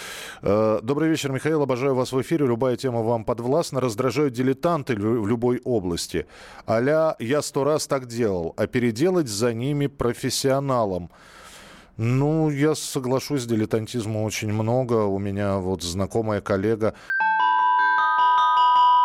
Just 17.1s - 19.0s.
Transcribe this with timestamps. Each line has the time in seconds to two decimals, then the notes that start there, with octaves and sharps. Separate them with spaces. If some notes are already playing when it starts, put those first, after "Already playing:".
Already playing: G6
17.20 A5
17.40 B5
17.59 B5
17.79 G6
17.98 D#6
18.18 B5
18.38 D#6
18.57 B5
18.76 B5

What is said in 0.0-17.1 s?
Э, добрый вечер, Михаил, обожаю вас в эфире, любая тема вам подвластна, раздражают дилетанты в любой области. Аля, я сто раз так делал, а переделать за ними профессионалом. Ну, я соглашусь, дилетантизма очень много. У меня вот знакомая коллега,